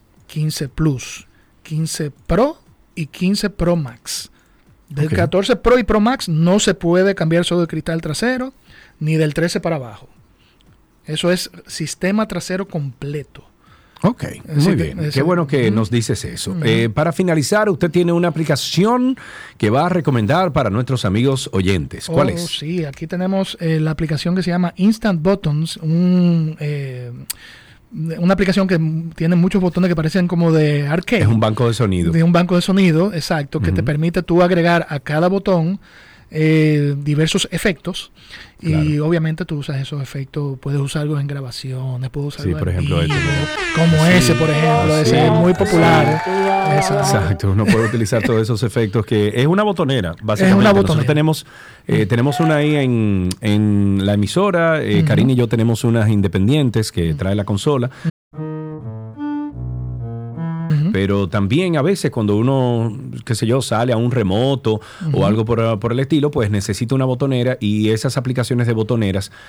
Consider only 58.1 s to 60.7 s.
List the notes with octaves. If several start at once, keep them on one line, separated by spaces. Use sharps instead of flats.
D#3
A2
D4
B1
A#2
E3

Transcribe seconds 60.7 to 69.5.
pero también a veces cuando uno, qué sé yo, sale a un remoto o algo por, por el estilo, pues necesita una botonera y esas aplicaciones de botoneras